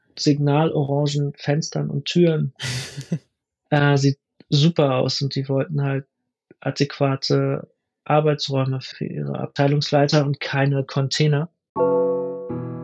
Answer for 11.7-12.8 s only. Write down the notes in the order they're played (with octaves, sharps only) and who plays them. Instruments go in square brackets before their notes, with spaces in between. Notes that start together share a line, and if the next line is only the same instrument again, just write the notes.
[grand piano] C#3 F#3 [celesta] B4 E5 A5 C#6
[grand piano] B2 E3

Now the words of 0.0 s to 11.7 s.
signalorangen Fenstern und Türen. äh, sieht super aus und die wollten halt adäquate Arbeitsräume für ihre Abteilungsleiter und keine Container.